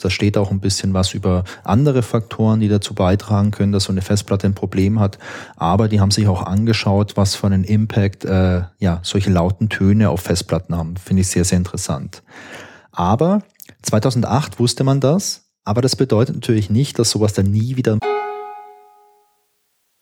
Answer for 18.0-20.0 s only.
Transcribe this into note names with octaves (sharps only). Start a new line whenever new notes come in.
G#4 F#5 G#5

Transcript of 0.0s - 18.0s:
Da steht auch ein bisschen was über andere Faktoren, die dazu beitragen können, dass so eine Festplatte ein Problem hat. Aber die haben sich auch angeschaut, was für einen Impact äh, ja solche lauten Töne auf Festplatten haben. Finde ich sehr, sehr interessant. Aber 2008 wusste man das aber das bedeutet natürlich nicht, dass sowas dann nie wieder ein